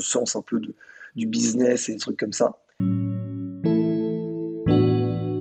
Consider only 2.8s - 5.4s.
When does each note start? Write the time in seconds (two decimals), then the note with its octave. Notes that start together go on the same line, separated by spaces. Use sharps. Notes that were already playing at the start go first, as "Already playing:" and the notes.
Already playing: A2 F#3 C#4
3.64 E3 A3 E4 A4
4.66 A2 E3 B3 D4 F#4